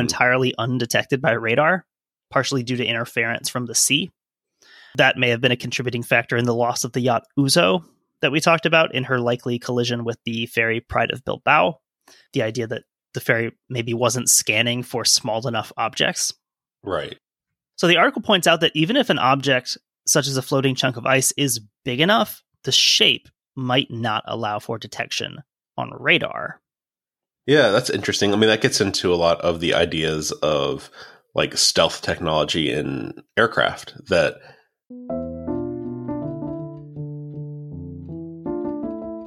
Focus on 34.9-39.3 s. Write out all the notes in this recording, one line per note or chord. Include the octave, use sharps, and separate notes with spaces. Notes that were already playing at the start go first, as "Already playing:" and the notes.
Already playing: B3
E2 C5 E5
B2 D4 F4
B2
D4
D3 E4
D4
E4
D3
D3
D3
F2
E3
A3 D4 F4
D4
A3 E4
E4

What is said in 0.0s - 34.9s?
entirely undetected by radar, partially due to interference from the sea. That may have been a contributing factor in the loss of the yacht Ouzo that we talked about in her likely collision with the ferry Pride of Bilbao. The idea that the ferry maybe wasn't scanning for small enough objects. Right. So the article points out that even if an object, such as a floating chunk of ice, is big enough, the shape might not allow for detection on radar. Yeah, that's interesting. I mean, that gets into a lot of the ideas of like stealth technology in aircraft that